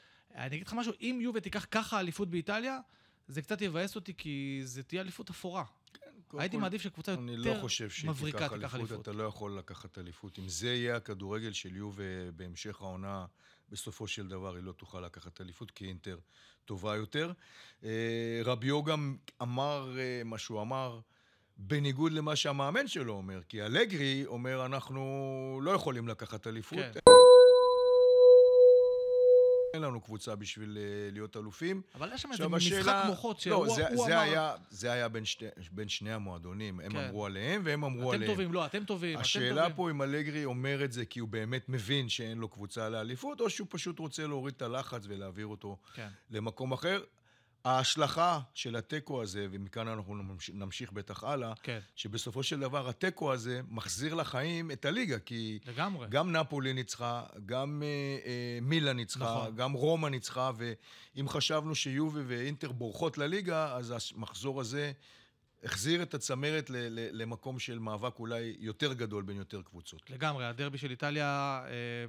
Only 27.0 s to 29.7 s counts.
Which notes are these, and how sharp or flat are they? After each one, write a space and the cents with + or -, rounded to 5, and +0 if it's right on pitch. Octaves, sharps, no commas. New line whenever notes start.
B4 +15